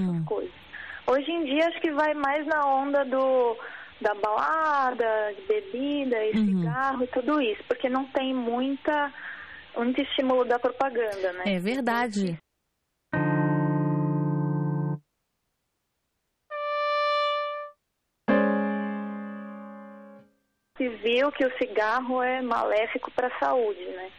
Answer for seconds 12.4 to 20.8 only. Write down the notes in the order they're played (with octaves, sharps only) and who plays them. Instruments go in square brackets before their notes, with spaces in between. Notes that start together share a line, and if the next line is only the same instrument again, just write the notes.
[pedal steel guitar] D3 F3 D#4
[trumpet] D5
[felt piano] G#3 C#4 C5 D5